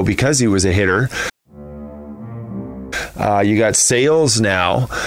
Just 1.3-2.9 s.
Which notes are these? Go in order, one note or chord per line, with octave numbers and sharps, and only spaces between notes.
D2
A#2
C2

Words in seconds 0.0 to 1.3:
because he was a hitter.